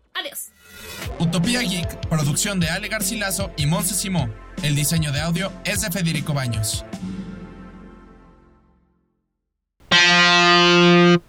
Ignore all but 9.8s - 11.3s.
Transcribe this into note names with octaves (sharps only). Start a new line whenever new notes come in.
F3